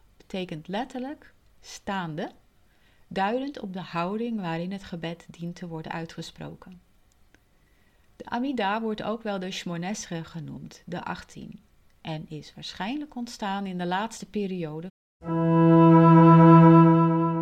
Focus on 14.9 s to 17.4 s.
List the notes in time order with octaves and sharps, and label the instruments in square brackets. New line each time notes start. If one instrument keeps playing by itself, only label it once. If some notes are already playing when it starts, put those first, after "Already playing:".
[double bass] E3 E4